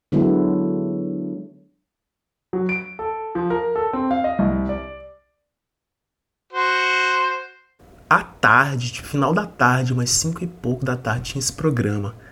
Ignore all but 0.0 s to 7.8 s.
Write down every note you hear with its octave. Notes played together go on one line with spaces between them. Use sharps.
D3 F#3 G#3 B3 E4
F#3
D7
A4
F3
A#4
A4
C4
F5
D#5
C2
D5
F#4 C5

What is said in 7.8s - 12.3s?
à tarde, tipo final da tarde, umas 5 e pouco da tarde tinha esse programa